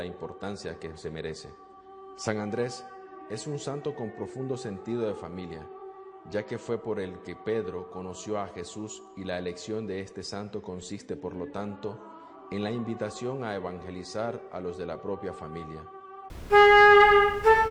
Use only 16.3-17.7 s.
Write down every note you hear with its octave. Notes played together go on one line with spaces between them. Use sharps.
G#4
A4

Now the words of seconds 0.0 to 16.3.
importancia que se merece. San Andrés es un santo con profundo sentido de familia, ya que fue por el que Pedro conoció a Jesús y la elección de este santo consiste, por lo tanto, en la invitación a evangelizar a los de la propia familia.